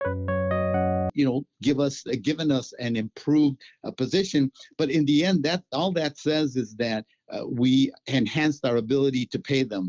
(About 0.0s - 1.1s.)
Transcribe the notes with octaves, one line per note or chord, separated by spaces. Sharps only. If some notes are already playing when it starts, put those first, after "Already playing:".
C#5
F#2 B4
F#3 C#5
F#3 D#5
F#2 F#5